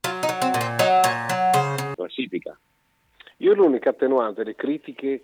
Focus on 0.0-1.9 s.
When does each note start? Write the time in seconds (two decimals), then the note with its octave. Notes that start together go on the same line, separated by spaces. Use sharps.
0.04 F#3 F4
0.23 D#4
0.29 F#3
0.42 C4
0.54 A#2
0.61 C4
0.79 F#3 D#4
1.04 A#2 C#5
1.29 F#3
1.54 C#3 C5
1.78 C#3